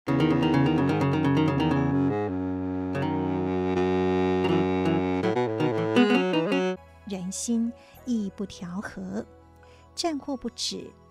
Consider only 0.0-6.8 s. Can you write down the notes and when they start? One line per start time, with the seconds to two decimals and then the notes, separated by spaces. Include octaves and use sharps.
0.07 E2 C#3
0.20 D#3
0.30 C#3
0.43 D#3
0.54 C#3
0.66 D#3
0.78 F#2 C#3
0.89 G#2 D#3
1.01 F#2 C#3
1.13 D#3
1.24 C#3
1.37 D#3
1.48 C#3
1.55 E2 D#3
1.71 E2 C#3
1.92 F#2
2.10 G#2
2.29 F#2
2.95 C#3
3.02 D#3
3.75 F#2
4.44 F#3
4.49 F#2 E3
4.85 E3
5.23 A2 F#3
5.35 B2
5.47 A2
5.60 B2 D#3
5.72 A2
5.78 E3
5.96 G#3 B3
6.10 B3
6.15 F#3 C#4
6.33 E3 D#4
6.47 G#3
6.52 F#3 C#4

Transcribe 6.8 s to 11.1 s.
人心亦不调和，战祸不止，